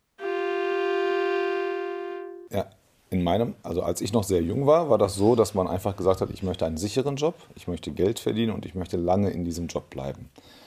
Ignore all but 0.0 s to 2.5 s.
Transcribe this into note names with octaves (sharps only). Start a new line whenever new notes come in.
F4 G4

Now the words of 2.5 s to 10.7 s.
ja, in meinem, also als ich noch sehr jung war, war das so, dass man einfach gesagt hat, ich möchte einen sicheren Job, ich möchte Geld verdienen und ich möchte lange in diesem Job bleiben.